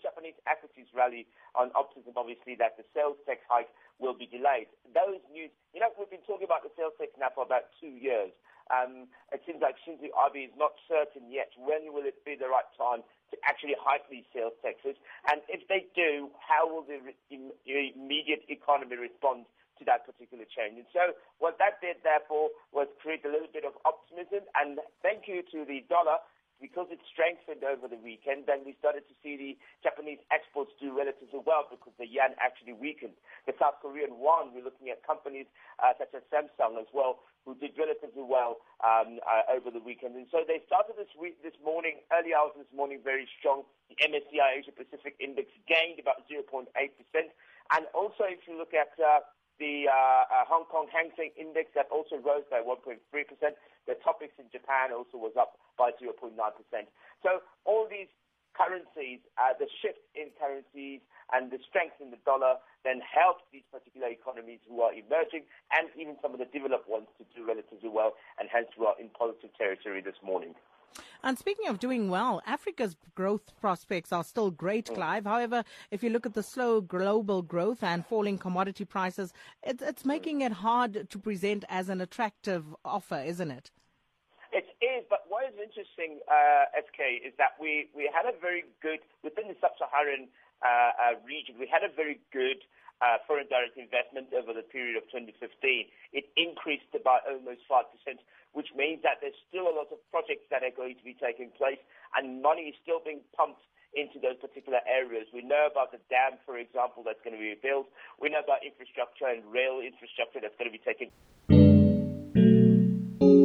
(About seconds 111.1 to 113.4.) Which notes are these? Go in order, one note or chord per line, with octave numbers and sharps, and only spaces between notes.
F#2 D3 G#3 B3 D4
B2 F#3 A3
F#3 C#4 G#4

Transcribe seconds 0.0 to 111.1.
Japanese equities rally on optimism, obviously, that the sales tax hike will be delayed. Those news, you know, we've been talking about the sales tax now for about two years. Um, it seems like Shinzo Abe is not certain yet when will it be the right time to actually hike these sales taxes, and if they do, how will the re- immediate economy respond to that particular change. And so what that did, therefore, was create a little bit of optimism. And thank you to the dollar, because it strengthened over the weekend, then we started to see the Japanese exports do relatively well because the yen actually weakened. The South Korean won, we're looking at companies uh, such as Samsung as well, who did relatively well um, uh, over the weekend. And so they started this week, this morning, early hours this morning, very strong. The MSCI Asia Pacific Index gained about 0.8%. And also, if you look at uh, the uh, uh, Hong Kong Hang Seng Index that also rose by 1.3%. The TOPIX in Japan also was up by 0.9%. So all these currencies, uh, the shift in currencies and the strength in the dollar then helped these particular economies who are emerging and even some of the developed ones to do relatively well and hence we are in positive territory this morning. And speaking of doing well, Africa's growth prospects are still great, mm. Clive. However, if you look at the slow global growth and falling commodity prices, it's, it's making it hard to present as an attractive offer, isn't it? It is, but what is interesting, uh, SK, is that we, we had a very good, within the sub-Saharan uh, uh, region, we had a very good uh, foreign direct investment over the period of 2015. It increased by almost 5%, which means that there's still a lot of projects that are going to be taking place and money is still being pumped into those particular areas. We know about the dam, for example, that's going to be built. We know about infrastructure and rail infrastructure that's going to be taking